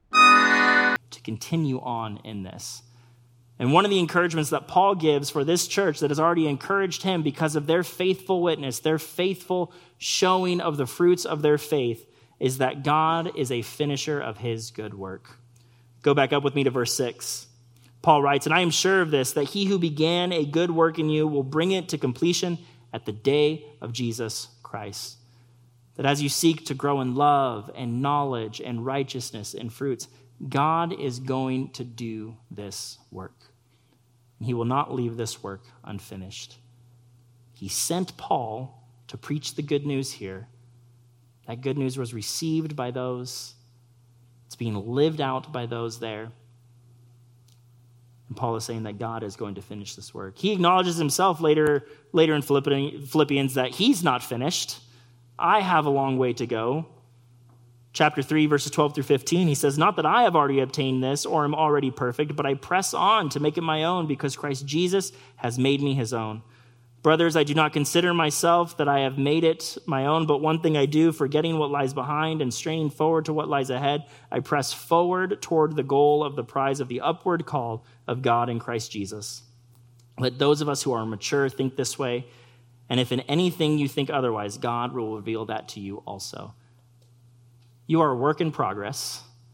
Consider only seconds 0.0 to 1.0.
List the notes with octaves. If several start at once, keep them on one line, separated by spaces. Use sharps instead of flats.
G#3 B3 D4 F#4 D#6